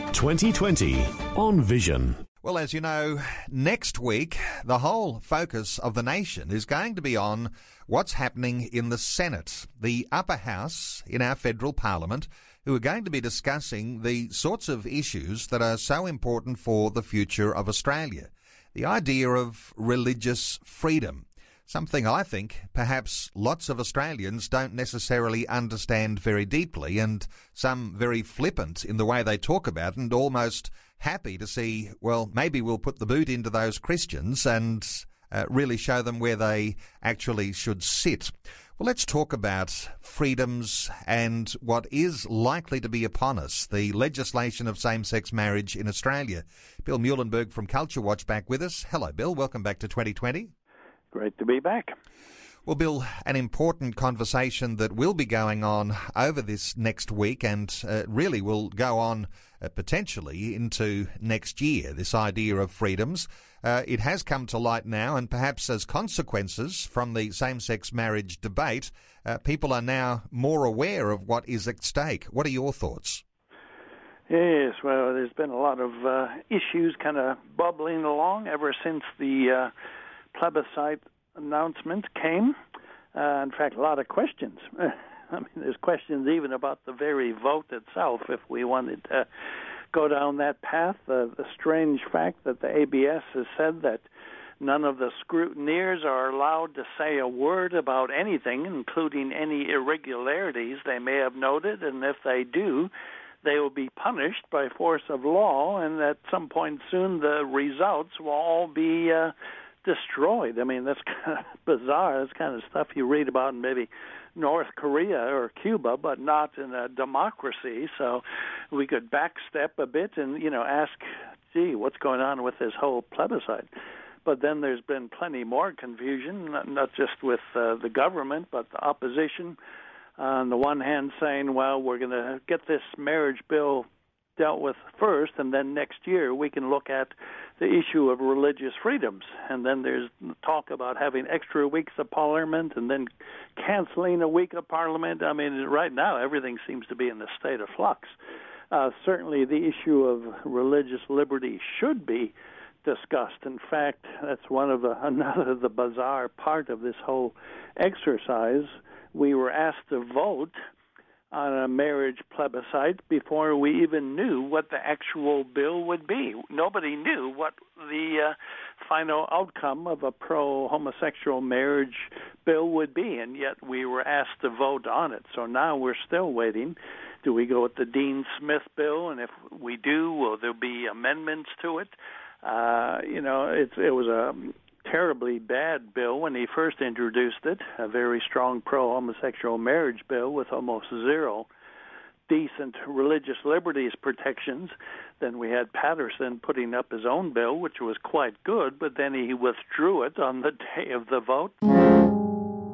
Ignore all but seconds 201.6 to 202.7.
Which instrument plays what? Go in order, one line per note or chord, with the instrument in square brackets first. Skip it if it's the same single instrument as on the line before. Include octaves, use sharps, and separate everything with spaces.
[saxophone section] D2 C#3 F3 [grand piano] G#3
[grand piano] G3
G#3
G#3